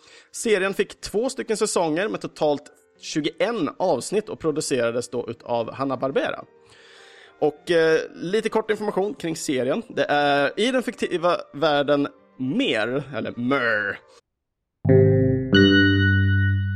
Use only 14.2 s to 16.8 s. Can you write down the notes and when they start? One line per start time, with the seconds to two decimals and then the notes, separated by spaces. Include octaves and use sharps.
14.85 G#1 C3
15.53 G2 F#6 A#6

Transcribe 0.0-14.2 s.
Serien fick två stycken säsonger med totalt 21 avsnitt och producerades då utav Hanna-Barbera. Och eh, lite kort information kring serien. Det är i den fiktiva världen Mer, eller Mer,